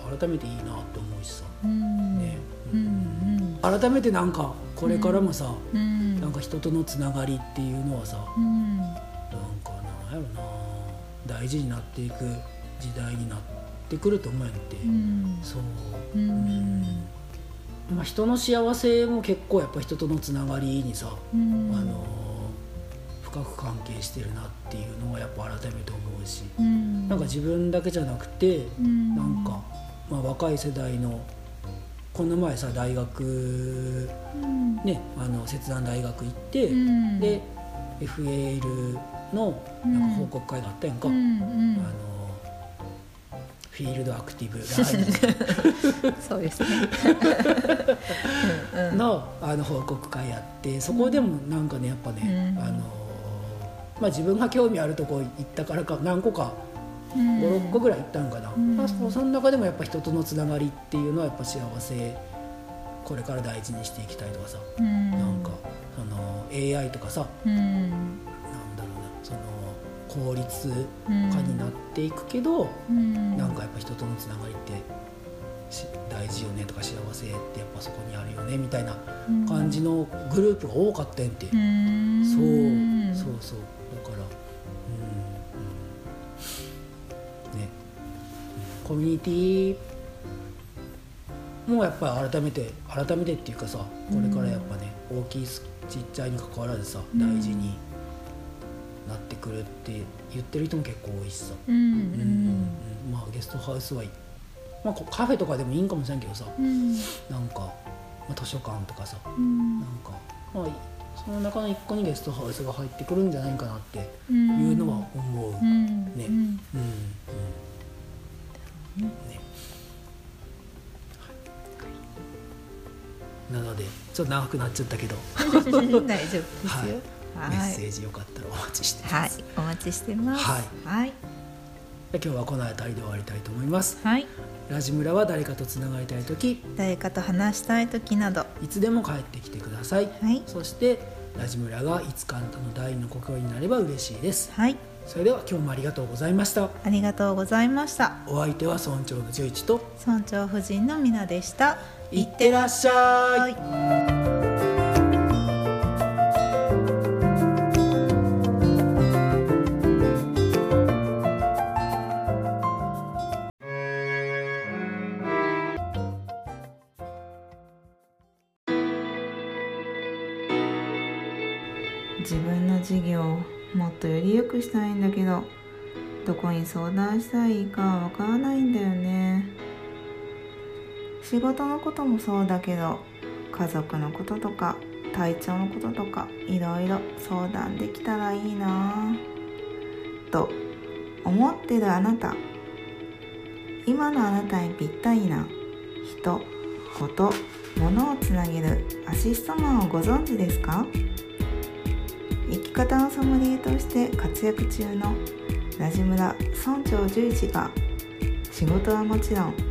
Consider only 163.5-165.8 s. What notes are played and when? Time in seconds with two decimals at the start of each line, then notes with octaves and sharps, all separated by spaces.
163.64 C#3 C#5
164.65 G#2 F#3
165.21 D#3 E4 G4